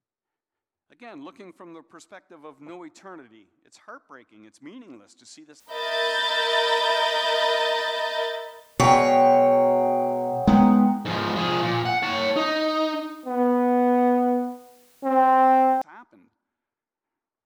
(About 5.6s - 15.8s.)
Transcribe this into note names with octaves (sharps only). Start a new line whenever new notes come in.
A#4 D#5 E5 B5 G6 A6
B2 F#3 G#3 C#5 G5
G#3 B3 D#4 A#4 G5
G#2 F3
F3 G#4
A#2
F#5
C#5 A5
D#4
B3
C4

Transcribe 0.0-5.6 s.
Again, looking from the perspective of no eternity, it's heartbreaking, it's meaningless to see this